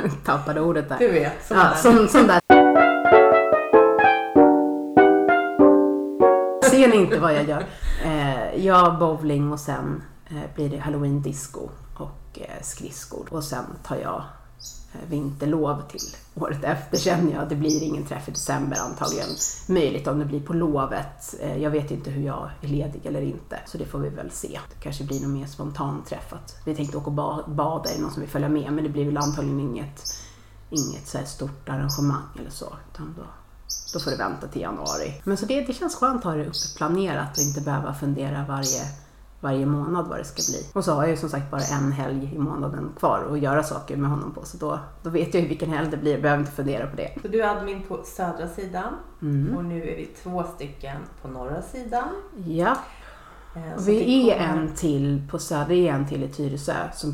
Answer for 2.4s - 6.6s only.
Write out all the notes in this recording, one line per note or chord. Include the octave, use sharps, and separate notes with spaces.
D4 F#4 B4 F#5
E5
F5
F5
F#4 A4 C#5 E5
E5
D#5
E4 A4 C5 G#5
G#5
G5
D4 F#4 A#4
D#4 G4 B4 F#5
F5
D4 G4 C5
F#4 A#4 C#5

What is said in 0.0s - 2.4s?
tappade ordet där. Du vet. Sån, ja, där. Sån, sån där.